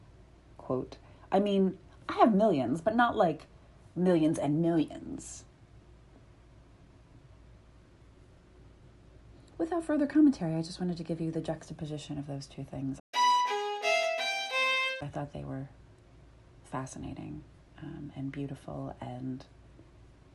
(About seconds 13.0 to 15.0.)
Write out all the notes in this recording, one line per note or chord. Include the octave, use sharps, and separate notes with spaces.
B5
G#4
E5 F5
G5
C5